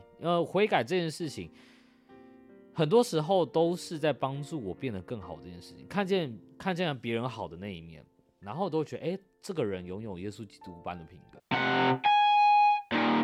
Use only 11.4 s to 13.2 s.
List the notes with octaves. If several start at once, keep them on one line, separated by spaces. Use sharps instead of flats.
C3 F#5
G#5
A#2 D#3